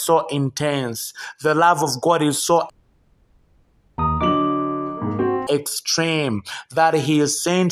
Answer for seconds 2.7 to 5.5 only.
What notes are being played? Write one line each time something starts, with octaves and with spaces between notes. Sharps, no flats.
D#2 A#5 D#6
D3 F#3 D#5 D6 F#7
G#2 A#3
C4 F#4